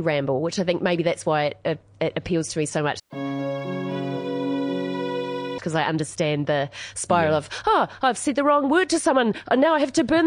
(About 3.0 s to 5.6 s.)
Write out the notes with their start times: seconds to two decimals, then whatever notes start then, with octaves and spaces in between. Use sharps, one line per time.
3.12 C#3 C#5
3.39 C#4
3.65 F#3
3.90 C#3 B4
4.17 C#3
4.43 C#4
4.68 F#3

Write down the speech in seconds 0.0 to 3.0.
ramble, which I think maybe that's why it, it, it appeals to me so much